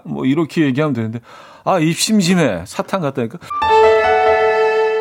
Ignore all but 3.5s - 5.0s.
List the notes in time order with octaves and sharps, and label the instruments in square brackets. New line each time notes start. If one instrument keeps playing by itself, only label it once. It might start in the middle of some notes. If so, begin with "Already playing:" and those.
Already playing: [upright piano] D6
A5
[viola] A4
[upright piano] E5
[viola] A4
[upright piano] F#5
E5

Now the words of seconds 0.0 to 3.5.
뭐 이렇게 얘기하면 되는데 아, 입 심심해. 사탕 갖다니까